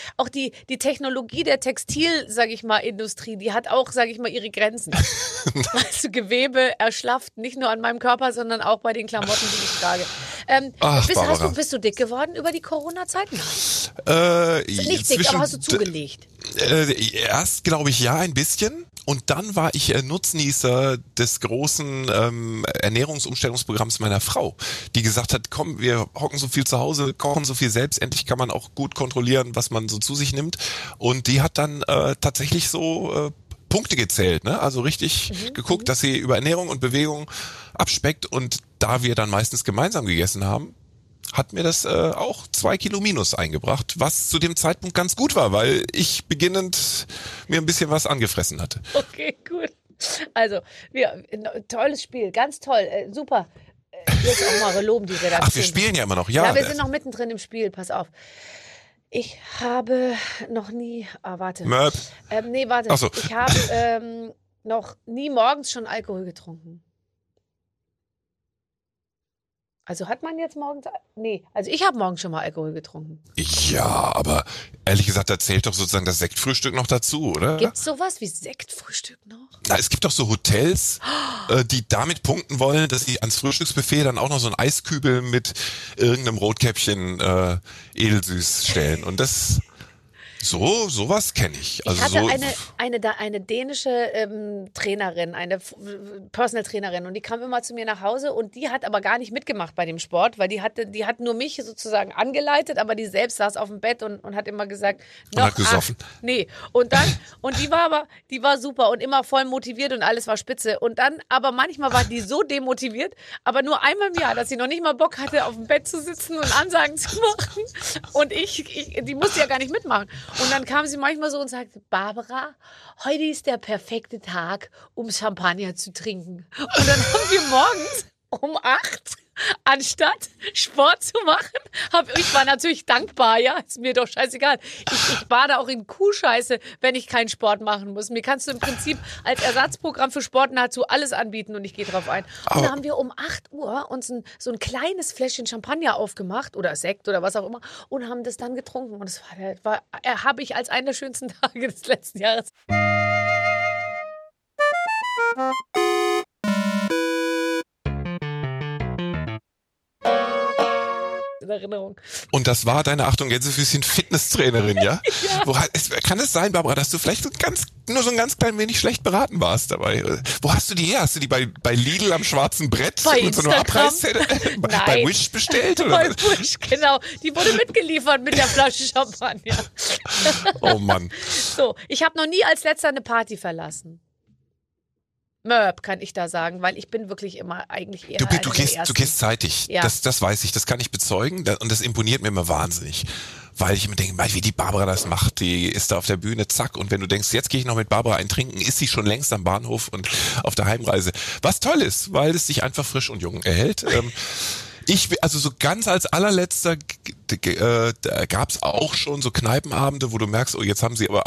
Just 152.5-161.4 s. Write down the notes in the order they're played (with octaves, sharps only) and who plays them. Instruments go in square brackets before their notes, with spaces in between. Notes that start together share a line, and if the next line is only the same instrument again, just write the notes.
[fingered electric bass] G#2 [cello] D#5 [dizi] F5
[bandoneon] D5
F5
A5
B5
A#4
C4
C6
[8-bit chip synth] F4 G#4 F#5
G3 G#3
E4 B4
[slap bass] C#2
F3
D3
C3
D3
B1
F3
D#2
A2
[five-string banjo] G3 A#3 B3 [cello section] C#5
[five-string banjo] F#3 A3 A#3